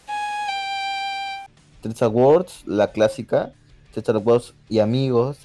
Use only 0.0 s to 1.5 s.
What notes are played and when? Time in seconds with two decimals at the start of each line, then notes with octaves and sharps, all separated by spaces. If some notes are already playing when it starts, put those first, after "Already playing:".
0.10 G#5
0.48 G5